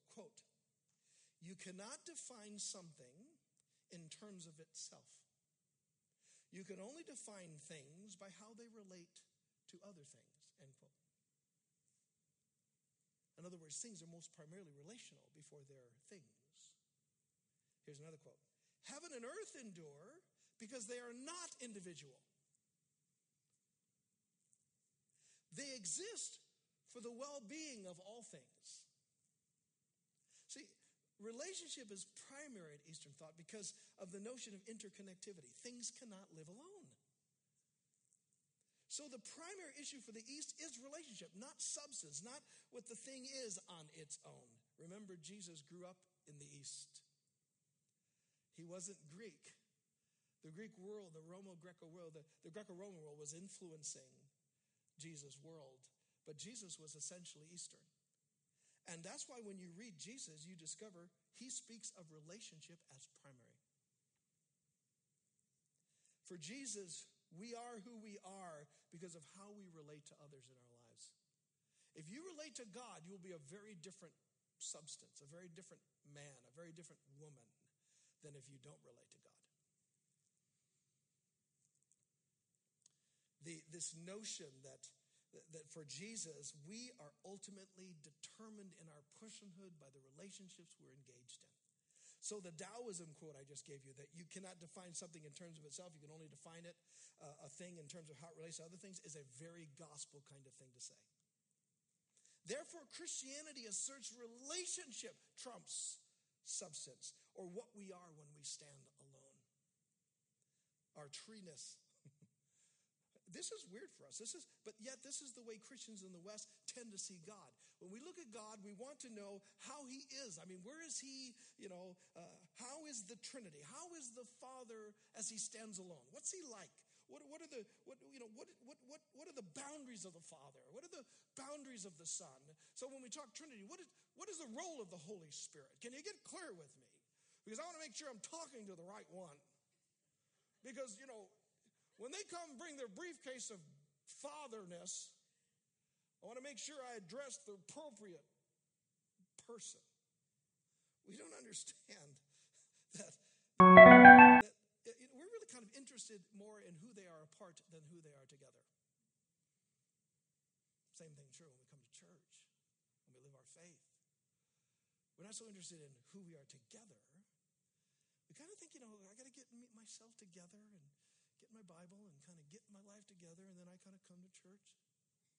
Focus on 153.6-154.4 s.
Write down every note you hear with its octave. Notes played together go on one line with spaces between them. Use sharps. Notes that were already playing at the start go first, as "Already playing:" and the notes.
Already playing: F#3 C#6
E5
B3
F#5
G5
A5